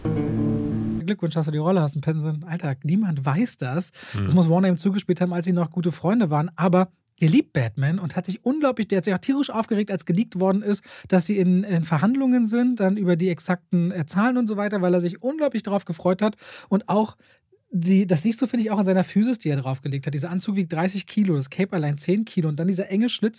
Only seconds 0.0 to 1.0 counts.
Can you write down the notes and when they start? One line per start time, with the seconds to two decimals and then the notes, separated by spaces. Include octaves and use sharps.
0.05 A1 D#3
0.16 D3
0.27 A2
0.37 D3
0.49 A1
0.72 A2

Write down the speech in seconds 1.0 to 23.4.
Glückwunsch, dass du die Rolle hast. Und Pattinson, Alter, niemand weiß das. Hm. Das muss Warner ihm zugespielt haben, als sie noch gute Freunde waren. Aber der liebt Batman und hat sich unglaublich, der hat sich auch tierisch aufgeregt, als geleakt worden ist, dass sie in, in Verhandlungen sind, dann über die exakten äh, Zahlen und so weiter, weil er sich unglaublich darauf gefreut hat und auch die, das siehst du, finde ich, auch in seiner Physis, die er draufgelegt hat. Dieser Anzug wiegt 30 Kilo, das Cape allein 10 Kilo und dann dieser enge Schlitz